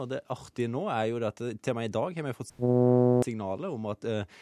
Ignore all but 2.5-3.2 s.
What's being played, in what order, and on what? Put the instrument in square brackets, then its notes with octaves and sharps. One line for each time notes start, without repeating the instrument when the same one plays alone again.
[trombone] B2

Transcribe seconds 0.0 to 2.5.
Og det artige nå er jo at til og med i dag har vi fått